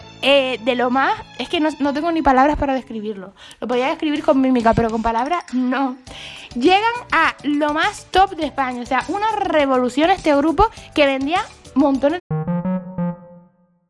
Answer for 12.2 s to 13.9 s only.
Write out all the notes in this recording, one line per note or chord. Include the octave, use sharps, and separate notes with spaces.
D#3
F3
F#3
F3